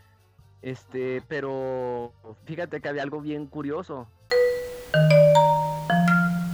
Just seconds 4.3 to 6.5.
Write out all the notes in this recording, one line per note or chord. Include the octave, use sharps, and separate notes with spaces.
B4
D#3
D5
A#5
F3
F6